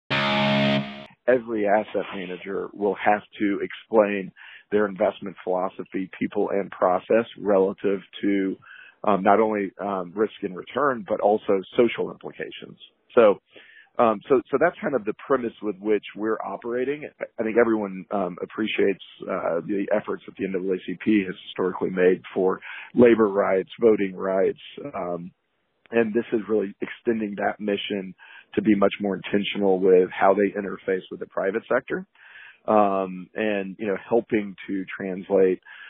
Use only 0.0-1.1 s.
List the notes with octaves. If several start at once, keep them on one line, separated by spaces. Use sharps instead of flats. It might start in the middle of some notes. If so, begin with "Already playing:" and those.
C#2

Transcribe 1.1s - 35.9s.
every asset manager will have to explain their investment philosophy, people, and process relative to um, not only um, risk and return, but also social implications. So, um, so, so that's kind of the premise with which we're operating. I think everyone um, appreciates uh, the efforts that the NAACP has historically made for labor rights, voting rights, um, and this is really extending that mission to be much more intentional with how they interface with the private sector, um, and you know, helping to translate